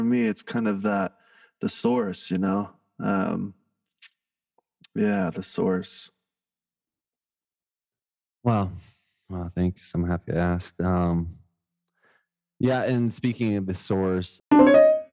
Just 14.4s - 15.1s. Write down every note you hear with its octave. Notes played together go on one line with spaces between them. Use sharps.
D4
C4
C#5
D#5